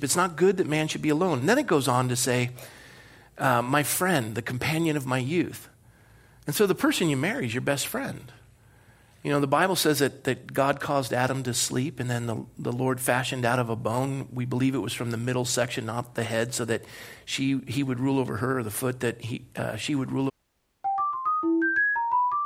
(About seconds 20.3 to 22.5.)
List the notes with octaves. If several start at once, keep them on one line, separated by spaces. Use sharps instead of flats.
G5
D6
C6
D#6
E4
G6
G#6
A#5
B5
D6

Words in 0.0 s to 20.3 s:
It's not good that man should be alone. And then it goes on to say, uh, my friend, the companion of my youth. And so the person you marry is your best friend. You know, the Bible says that, that God caused Adam to sleep, and then the, the Lord fashioned out of a bone. We believe it was from the middle section, not the head, so that she, he would rule over her, or the foot that he, uh, she would rule